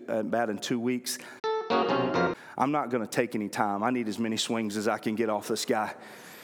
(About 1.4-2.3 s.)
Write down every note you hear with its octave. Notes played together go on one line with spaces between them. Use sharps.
A4
A#3 C#4 F#4 G#4
B1 C3 C#4 C5
F2 B2 A#4 C5 F5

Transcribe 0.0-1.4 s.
uh, a bat in two weeks.